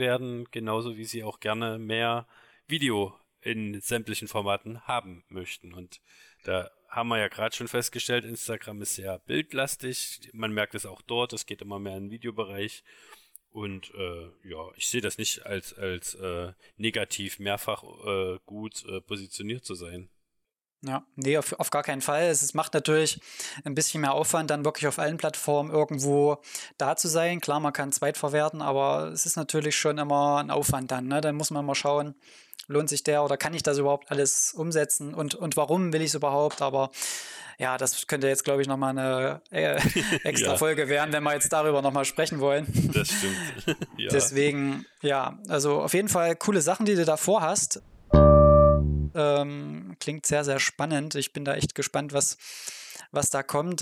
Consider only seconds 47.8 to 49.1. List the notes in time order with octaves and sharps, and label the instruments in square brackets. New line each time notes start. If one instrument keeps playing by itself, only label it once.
[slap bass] D2 [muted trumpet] D5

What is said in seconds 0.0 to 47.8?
werden, genauso wie sie auch gerne mehr Video in sämtlichen Formaten haben möchten. Und da haben wir ja gerade schon festgestellt, Instagram ist sehr bildlastig. Man merkt es auch dort, es geht immer mehr in den Videobereich. Und äh, ja, ich sehe das nicht als, als äh, negativ mehrfach äh, gut äh, positioniert zu sein. Ja, nee, auf, auf gar keinen Fall. Es, macht natürlich ein bisschen mehr Aufwand, dann wirklich auf allen Plattformen irgendwo da zu sein. Klar, man kann zweitverwerten, aber es ist natürlich schon immer ein Aufwand dann. Ne? Dann muss man mal schauen, lohnt sich der oder kann ich das überhaupt alles umsetzen und, und warum will ich es überhaupt? Aber ja, das könnte jetzt, glaube ich, nochmal eine äh, extra ja. Folge werden, wenn wir jetzt darüber nochmal sprechen wollen. Das stimmt. ja. Deswegen, ja, also auf jeden Fall coole Sachen, die du da vorhast.